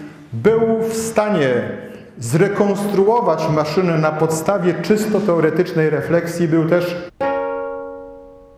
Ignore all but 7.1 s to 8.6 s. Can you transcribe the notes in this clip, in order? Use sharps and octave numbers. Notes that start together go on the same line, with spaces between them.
C#4 A#4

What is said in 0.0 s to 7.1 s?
był w stanie zrekonstruować maszynę na podstawie czysto teoretycznej refleksji był też